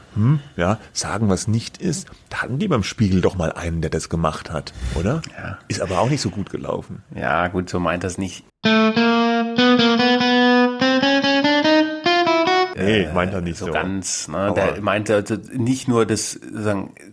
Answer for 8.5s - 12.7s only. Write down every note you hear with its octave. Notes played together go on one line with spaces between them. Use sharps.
A3
A#3
B3
A#3
B3
B3
C4
C#4
C#4
D4
D#4
F4
E4
F#4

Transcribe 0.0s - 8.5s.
hm, ja, sagen, was nicht ist. Da hatten die beim Spiegel doch mal einen, der das gemacht hat, oder? Ja. Ist aber auch nicht so gut gelaufen. Ja, gut, so meint das nicht.